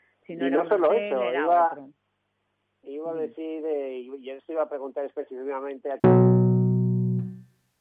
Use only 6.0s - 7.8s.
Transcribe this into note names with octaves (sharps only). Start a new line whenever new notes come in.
B2 F#3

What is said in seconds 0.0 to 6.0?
y no solo eso, iba, a mm. decir, eh, y eso iba a preguntar específicamente a mm.